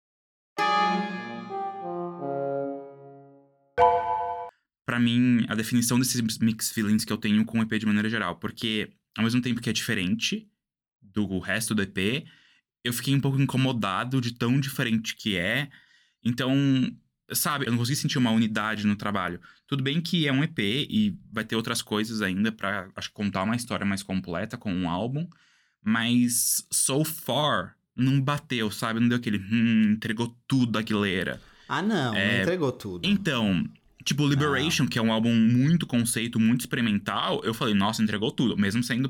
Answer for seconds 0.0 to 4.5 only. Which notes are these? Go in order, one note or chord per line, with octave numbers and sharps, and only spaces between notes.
F#3 G#3 F4 G#4 D5 G#5
A#2
G4
F3
C#3
B4 F5 A5 B5